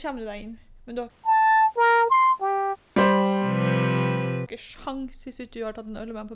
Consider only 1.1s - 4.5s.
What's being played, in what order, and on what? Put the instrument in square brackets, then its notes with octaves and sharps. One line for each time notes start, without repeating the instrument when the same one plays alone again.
[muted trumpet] A5
A#4
C6
G4
[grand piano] G3 C5
[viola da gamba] C3 F3 B4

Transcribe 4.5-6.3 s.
ikke sjans hvis du har tatt en øl med dem på